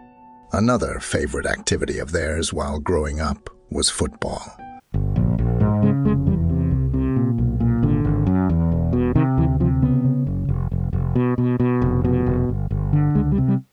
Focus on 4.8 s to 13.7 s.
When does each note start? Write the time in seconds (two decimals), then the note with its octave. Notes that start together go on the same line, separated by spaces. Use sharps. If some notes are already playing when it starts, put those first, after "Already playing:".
4.94 G1
5.16 A#1
5.39 A#1
5.60 G#2
5.82 C#3 G#3
6.05 F1 G#3
6.27 E2 G3
6.49 C3
6.71 C2
6.94 C3
7.16 A#2
7.38 B1
7.60 A#2
7.82 G#1 D3
8.05 G#1
8.27 F#2
8.49 E2
8.72 E1
8.93 B2
9.15 C3 D#3
9.38 D2 E3
9.60 C3 F3
9.82 C#3 B3
10.05 C#3
10.27 F#1
10.49 F1
10.72 F1
10.93 F1
11.15 B2
11.38 B2
11.60 B2
11.82 F1
12.05 B2
12.26 F1
12.49 G1
12.71 G1
12.93 D3
13.15 C#2 G#3
13.32 G3
13.38 C3
13.48 G3